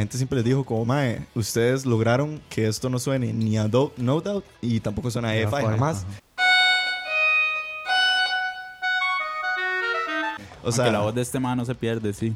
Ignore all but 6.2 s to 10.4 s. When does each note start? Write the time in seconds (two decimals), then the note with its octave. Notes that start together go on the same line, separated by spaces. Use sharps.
6.38 F#5
7.06 D#5
7.86 F#5
8.83 F#5
9.01 C#6
9.20 D#5
9.43 F#5
9.57 F#4
9.82 A#4
9.94 E5
10.08 D#4
10.23 A5